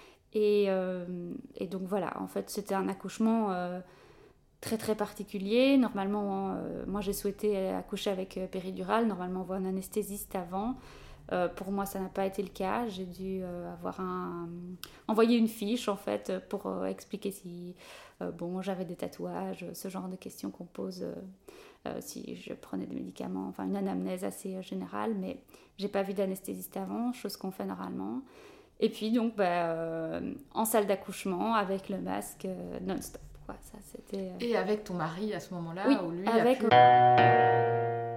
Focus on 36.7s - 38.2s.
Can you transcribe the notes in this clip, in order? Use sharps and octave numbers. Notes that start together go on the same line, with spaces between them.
B2
A#2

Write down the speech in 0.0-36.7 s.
Et, euh, et, donc voilà, en fait, c'était un accouchement euh, très très particulier. Normalement, moi, j'ai souhaité accoucher avec péridurale. Normalement, on voit un anesthésiste avant. Euh, pour moi, ça n'a pas été le cas. J'ai dû euh, avoir un... envoyer une fiche en fait pour euh, expliquer si bon j'avais des tatouages, ce genre de questions qu'on pose si je prenais des médicaments, enfin une anamnèse assez générale. Mais j'ai pas vu d'anesthésiste avant, chose qu'on fait normalement. Et puis donc bah, en salle d'accouchement avec le masque non-stop. Ça, c'était, Et avec ton mari à ce moment-là, oui, où lui avec, a pu